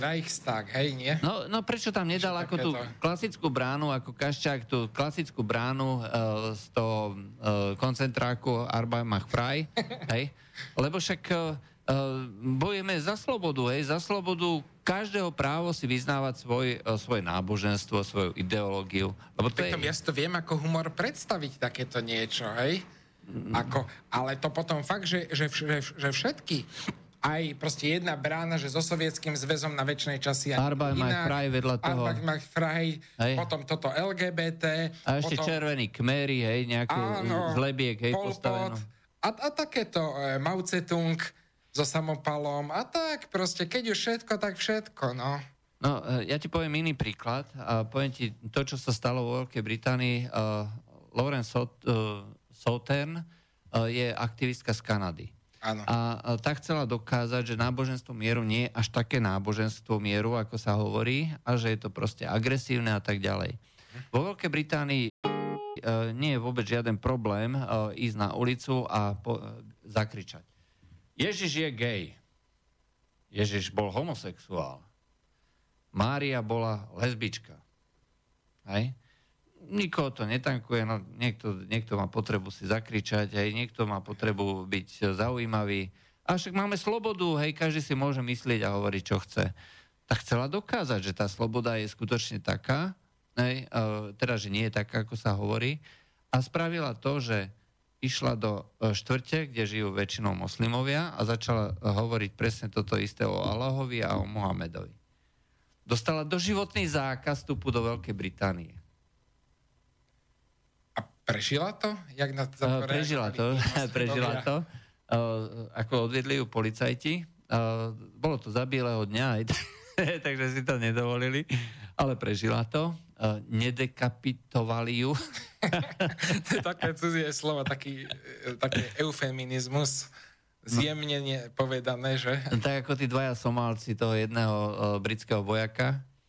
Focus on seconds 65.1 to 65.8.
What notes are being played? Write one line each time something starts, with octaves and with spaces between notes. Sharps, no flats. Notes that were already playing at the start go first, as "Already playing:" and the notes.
D3 G3 A#3 G#4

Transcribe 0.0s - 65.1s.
Reichstag, hej, nie? No, no prečo tam nedal Niečo ako tú takéto. klasickú bránu, ako Kaščák, tú klasickú bránu uh, z toho uh, koncentráku Arbeit macht frei, hej? Lebo však uh, bojujeme za slobodu, hej? Za slobodu každého právo si vyznávať svoj, uh, svoje náboženstvo, svoju ideológiu. Lebo to je... Pritom ja si to viem ako humor predstaviť takéto niečo, hej? Ako, ale to potom fakt, že, že, že, že všetky aj proste jedna brána, že so sovietským zväzom na väčšnej časy a Arbeit macht frei vedľa toho. Macht frei, Hej. potom toto LGBT. A ešte potom, červený kmery, hej, nejaké Áno, z lebiek, hej, Pol postavené. Pot A, a takéto e, Mao Tse-tung so samopalom a tak proste, keď už všetko, tak všetko, no. No, e, ja ti poviem iný príklad. A poviem ti to, čo sa stalo vo Veľkej Británii. Uh, Lauren Sot, uh, Southern uh, je aktivistka z Kanady. Áno. A uh, tá chcela dokázať, že náboženstvo mieru nie je až také náboženstvo mieru, ako sa hovorí, a že je to proste agresívne a tak ďalej. Vo Veľkej Británii